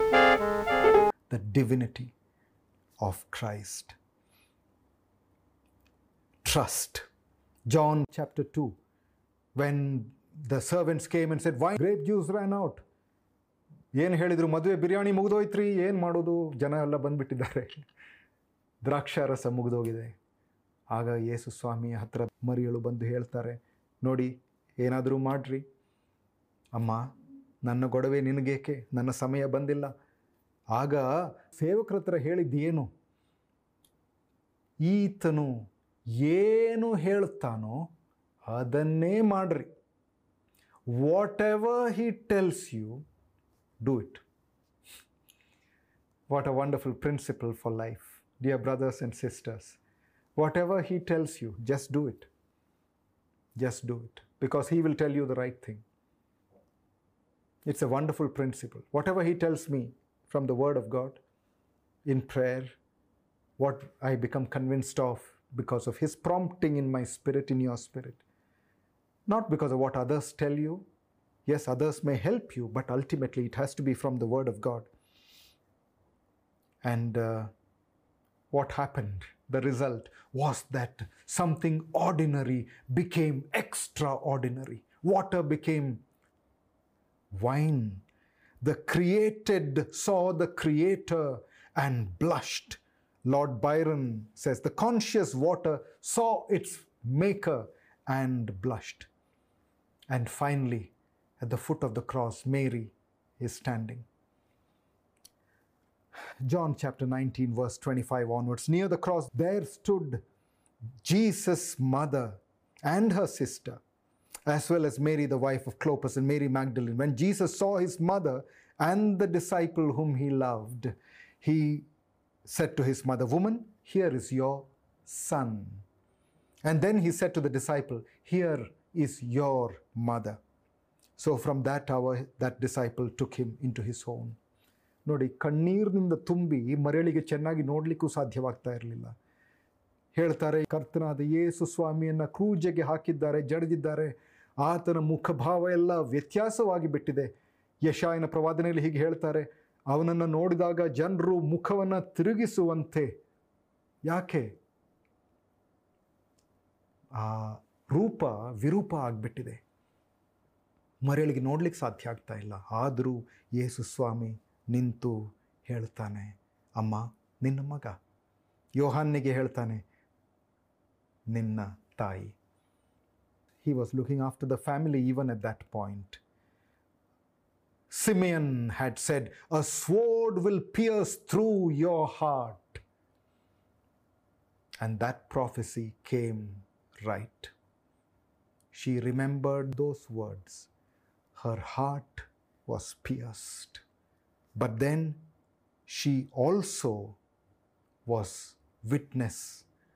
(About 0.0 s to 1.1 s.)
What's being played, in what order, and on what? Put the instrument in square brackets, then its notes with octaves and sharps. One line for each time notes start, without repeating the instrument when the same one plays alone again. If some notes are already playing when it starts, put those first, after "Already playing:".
Already playing: [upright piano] A4
[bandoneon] C4 G#4 D5 F5
G#3
C4 G#4 D5 F5
[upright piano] A4
[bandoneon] G#3 [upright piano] G#4